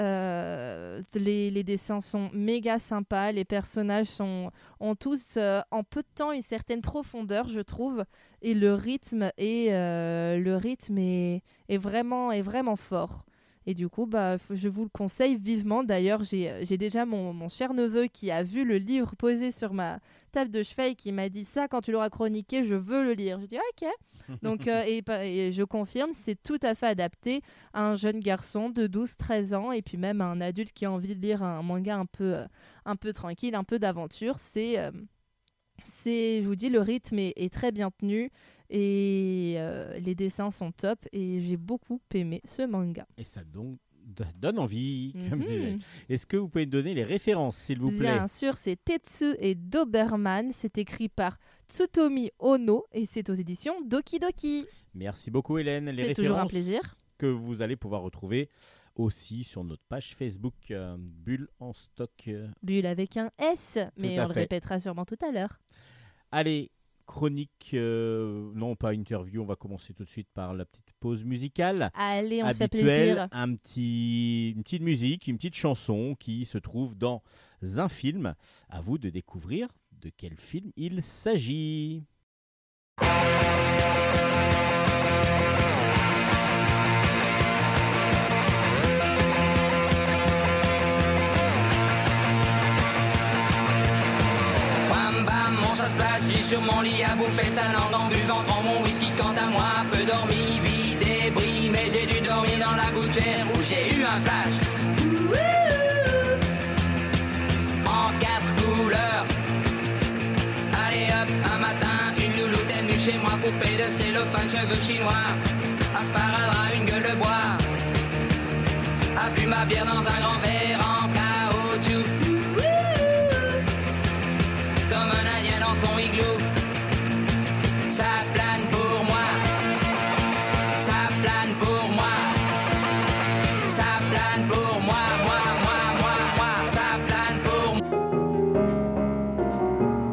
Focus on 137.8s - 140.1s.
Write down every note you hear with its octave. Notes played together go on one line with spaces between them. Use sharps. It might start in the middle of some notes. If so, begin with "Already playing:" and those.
Already playing: E2 F4
G#4
E2 G#4
G4
C#2
C#2
C2 F4
F#4
A#2 G#4